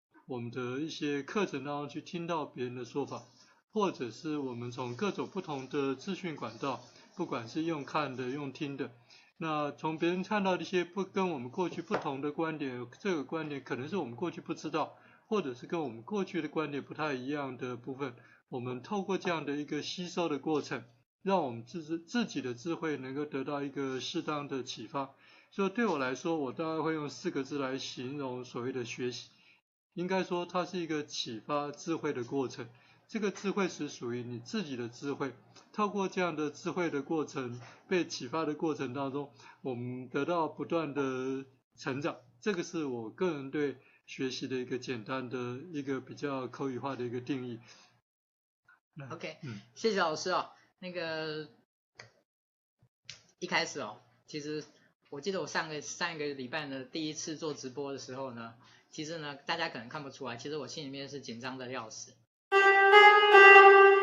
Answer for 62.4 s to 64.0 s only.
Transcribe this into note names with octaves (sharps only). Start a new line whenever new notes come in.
G4
G#4
G4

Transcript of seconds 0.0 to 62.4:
我们的一些课程当中去听到别人的说法，或者是我们从各种不同的资讯管道，不管是用看的、用听的，那从别人看到的一些不跟我们过去不同的观点，这个观点可能是我们过去不知道。或者是跟我们过去的观点不太一样的部分，我们透过这样的一个吸收的过程，让我们自自自己的智慧能够得到一个适当的启发。所以对我来说，我大概会用四个字来形容所谓的学习，应该说它是一个启发智慧的过程。这个智慧是属于你自己的智慧，透过这样的智慧的过程，被启发的过程当中，我们得到不断的成长。这个是我个人对。学习的一个简单的一个比较口语化的一个定义。OK，嗯，谢谢老师哦。那个一开始哦，其实我记得我上个上一个礼拜呢，第一次做直播的时候呢，其实呢，大家可能看不出来，其实我心里面是紧张的要死。